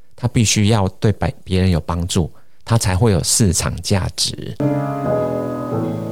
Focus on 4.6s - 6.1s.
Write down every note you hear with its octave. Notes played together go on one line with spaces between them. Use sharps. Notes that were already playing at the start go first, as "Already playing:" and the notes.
Already playing: C#3 G#3 D4 A4
E2 B2 G#3
A2 E3 A3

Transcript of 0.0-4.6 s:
他必须要对别别人有帮助，他才会有市场价值。